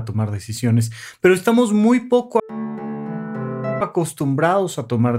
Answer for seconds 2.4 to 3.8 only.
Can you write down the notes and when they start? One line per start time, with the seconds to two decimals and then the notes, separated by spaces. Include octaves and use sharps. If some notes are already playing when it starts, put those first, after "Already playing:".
Already playing: A4
2.49 D2
2.77 D2
3.06 E3
3.34 C3
3.64 G#3 E5